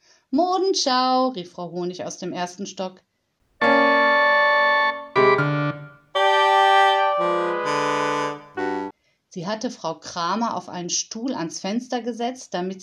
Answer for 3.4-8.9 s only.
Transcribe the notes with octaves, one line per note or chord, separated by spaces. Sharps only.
A#3 C#4 D5 A5 C#6
C3 G#3 B5 D6
D3 F6
G4 D5 G5 A5
F3 G#3 B4
D3
G2 F#4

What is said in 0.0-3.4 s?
Modenschau, rief Frau Honig aus dem ersten Stock.